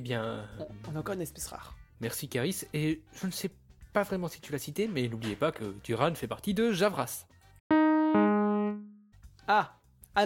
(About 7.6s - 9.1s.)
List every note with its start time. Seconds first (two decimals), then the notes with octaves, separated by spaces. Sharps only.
7.71 D#4
8.14 G#3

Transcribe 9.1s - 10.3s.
Ah Ah